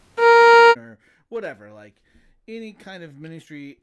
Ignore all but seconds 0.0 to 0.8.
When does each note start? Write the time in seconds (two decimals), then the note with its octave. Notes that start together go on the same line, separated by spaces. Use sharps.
0.20 A#4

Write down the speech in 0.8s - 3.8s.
or whatever, like any kind of ministry